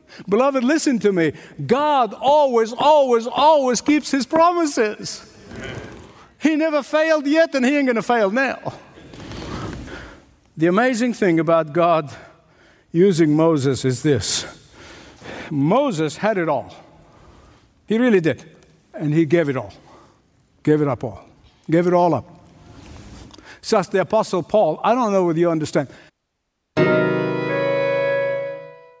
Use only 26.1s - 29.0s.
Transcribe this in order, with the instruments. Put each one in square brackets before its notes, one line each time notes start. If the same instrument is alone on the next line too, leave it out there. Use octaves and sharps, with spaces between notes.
[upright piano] C3 F#3 [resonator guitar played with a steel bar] D#3 [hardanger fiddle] B4 E5
[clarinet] C#5